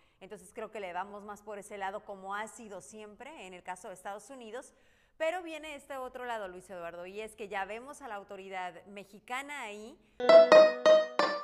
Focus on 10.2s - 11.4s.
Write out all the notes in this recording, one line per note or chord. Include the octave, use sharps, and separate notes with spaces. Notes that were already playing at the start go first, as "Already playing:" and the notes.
Already playing: B3
E5
D#5
D#5
D5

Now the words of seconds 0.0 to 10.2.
entonces creo que le vamos más por ese lado como ha sido siempre en el caso de Estados Unidos. Pero viene este otro lado, Luis Eduardo, y es que ya vemos a la autoridad mexicana ahí